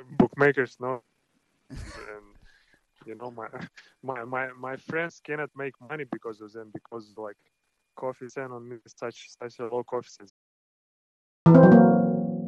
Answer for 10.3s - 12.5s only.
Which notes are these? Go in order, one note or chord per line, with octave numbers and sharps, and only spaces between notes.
E3
C4
F#3
A#3